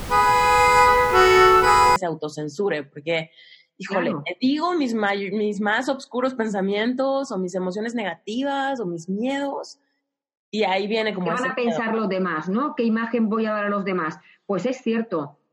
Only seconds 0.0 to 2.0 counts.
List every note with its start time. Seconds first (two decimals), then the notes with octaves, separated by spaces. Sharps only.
0.11 G#4 B4
1.12 F#4 A4
1.62 G#4 B4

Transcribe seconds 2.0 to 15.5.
se autocensure, porque, híjole, te digo mis, mis más oscuros pensamientos o mis emociones negativas o mis miedos Y ahí viene como... ¿Qué van a pensar los demás, no? ¿Qué imagen voy a dar a los demás? Pues es cierto,